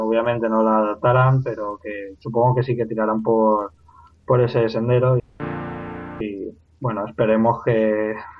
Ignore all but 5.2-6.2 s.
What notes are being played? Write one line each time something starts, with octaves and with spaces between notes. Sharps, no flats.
F2 A#2 D3